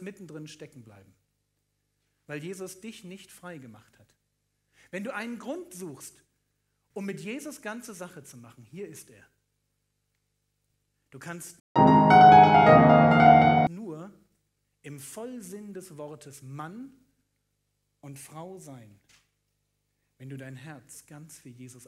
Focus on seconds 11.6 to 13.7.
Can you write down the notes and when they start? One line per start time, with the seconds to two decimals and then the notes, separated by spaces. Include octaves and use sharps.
11.76 F2 D#3 G#3 C4 A#5
11.87 A#5
12.10 F#5
12.21 F#5
12.32 G#5
12.43 F#5
12.54 F5
12.66 F2 D#3 A#3 D#5
12.89 F5
13.11 F5
13.20 F#5
13.26 F5
13.42 F#5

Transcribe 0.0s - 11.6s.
mittendrin stecken bleiben, weil Jesus dich nicht frei gemacht hat. Wenn du einen Grund suchst, um mit Jesus ganze Sache zu machen, hier ist er. Du kannst